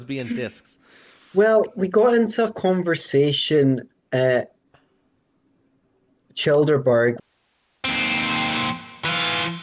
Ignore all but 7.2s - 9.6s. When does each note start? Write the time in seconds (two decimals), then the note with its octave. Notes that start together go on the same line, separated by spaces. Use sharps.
7.84 D#2 C4
9.05 E3 F4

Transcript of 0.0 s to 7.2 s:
being discs? Well, we got into a conversation at Childerberg,